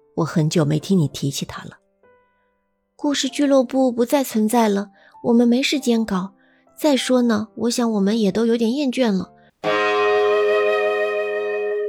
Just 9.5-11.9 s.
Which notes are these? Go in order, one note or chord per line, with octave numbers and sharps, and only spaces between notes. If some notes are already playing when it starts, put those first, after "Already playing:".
G#2 D#5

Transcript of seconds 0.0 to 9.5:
我很久没听你提起它了。故事俱乐部不再存在了。”我们没时间搞。再说呢，我想我们也都有点厌倦了，